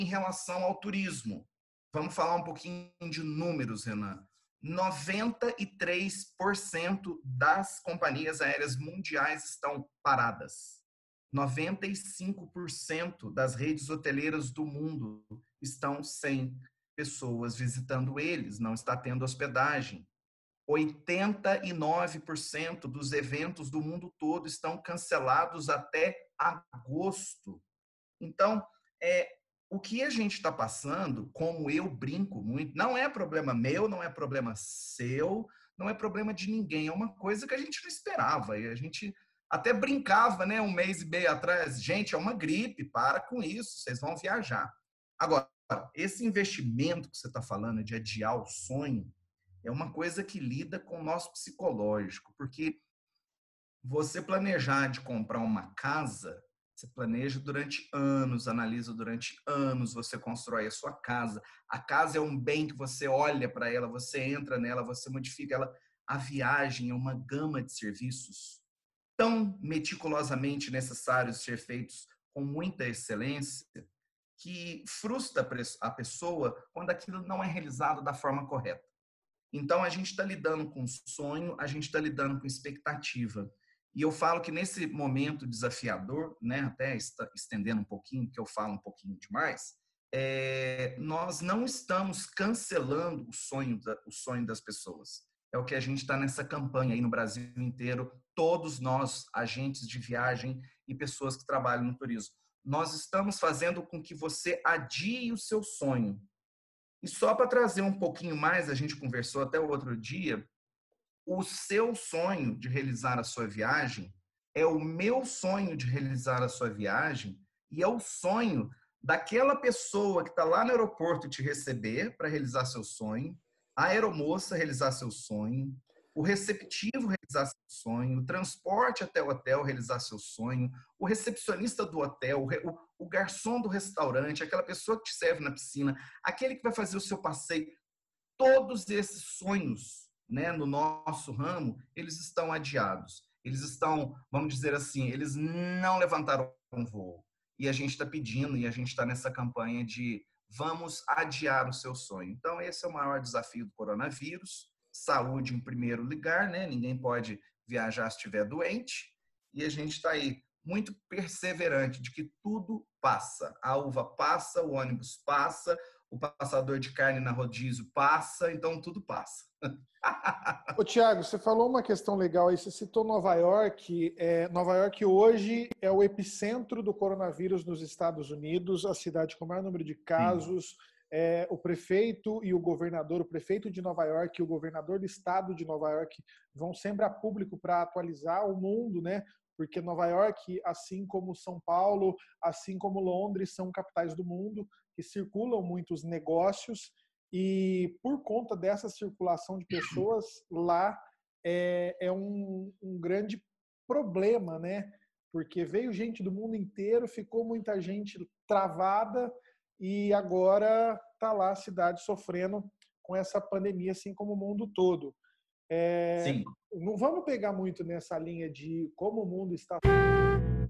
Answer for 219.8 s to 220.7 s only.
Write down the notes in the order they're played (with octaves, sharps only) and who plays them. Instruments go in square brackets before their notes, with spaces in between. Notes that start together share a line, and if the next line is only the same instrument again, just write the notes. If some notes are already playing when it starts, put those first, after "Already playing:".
[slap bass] B1 A#2 E3 [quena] G4